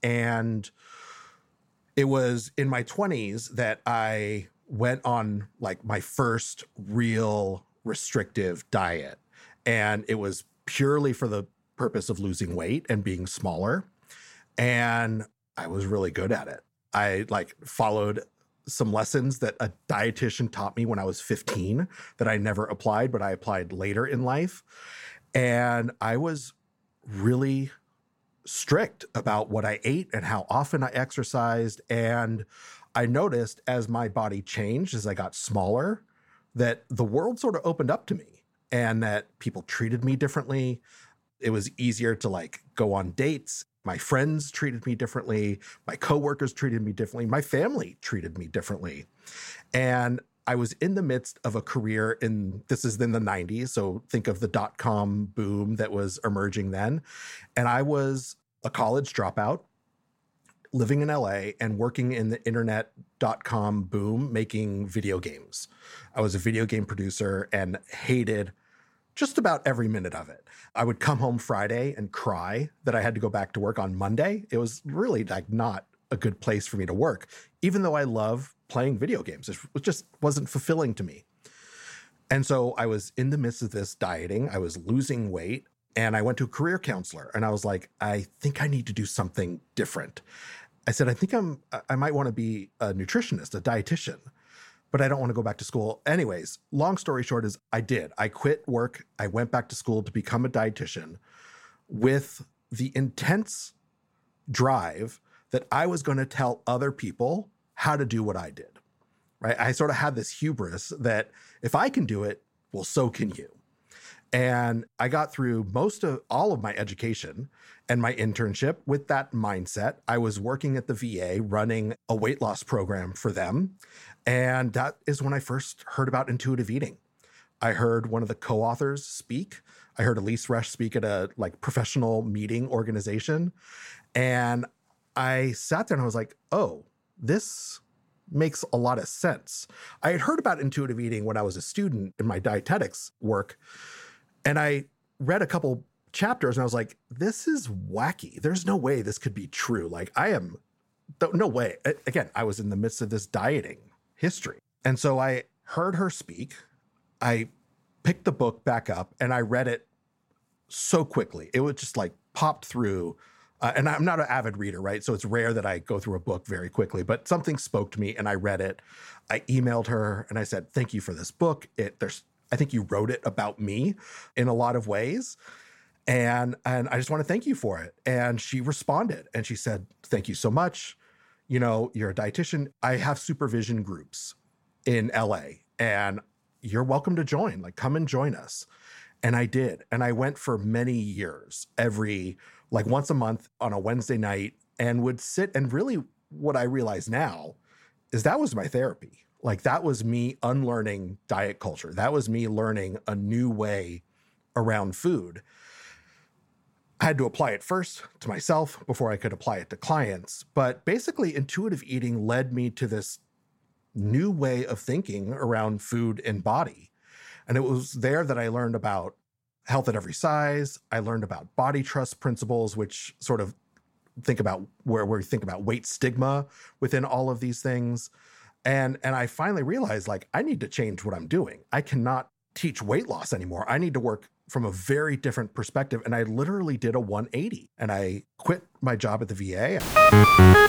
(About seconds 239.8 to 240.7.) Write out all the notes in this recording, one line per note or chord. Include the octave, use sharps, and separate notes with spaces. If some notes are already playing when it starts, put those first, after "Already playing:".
D#5
G#2
D6
F#2
G#4